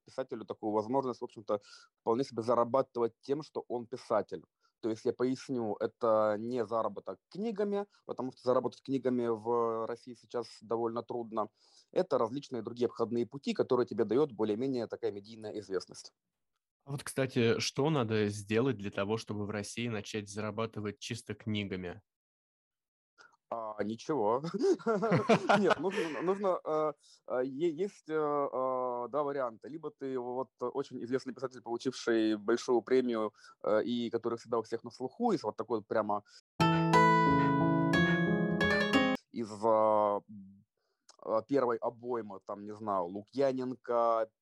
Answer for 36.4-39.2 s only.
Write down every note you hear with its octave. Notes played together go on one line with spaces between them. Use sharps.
E3 A4
A3 B4
C#3
E3
F3 C#5
G#3
G#3 C#5
D5
C#5
C4 C#5 D#5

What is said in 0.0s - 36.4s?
писателю такую возможность, в общем-то, вполне себе зарабатывать тем, что он писатель. То есть я поясню, это не заработок книгами, потому что заработать книгами в России сейчас довольно трудно. Это различные другие обходные пути, которые тебе дает более-менее такая медийная известность. А вот, кстати, что надо сделать для того, чтобы в России начать зарабатывать чисто книгами? А, ничего. Нет, нужно, э, э, есть э, два варианта. Либо ты вот очень известный писатель, получивший большую премию и который всегда у всех на слуху, из вот такой прямо